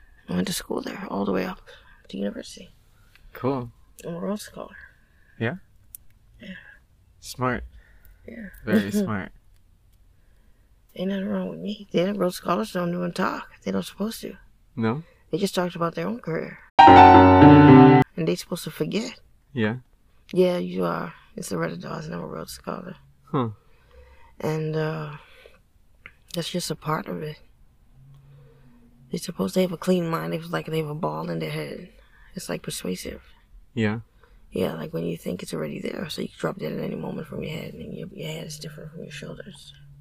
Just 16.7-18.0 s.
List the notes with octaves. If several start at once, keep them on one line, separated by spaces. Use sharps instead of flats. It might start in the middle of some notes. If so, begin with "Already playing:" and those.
G5 A#5
F#2
F#5 A5
F#2
D3
C3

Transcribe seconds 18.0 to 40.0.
And they supposed to forget. Yeah. Yeah, you are. It's the Reddit Dawes and I'm a Rhodes Scholar. Huh. And uh that's just a part of it. They're supposed to have a clean mind. It's like they have a ball in their head. It's like persuasive. Yeah. Yeah, like when you think it's already there, so you can drop it at any moment from your head, and your, your head is different from your shoulders.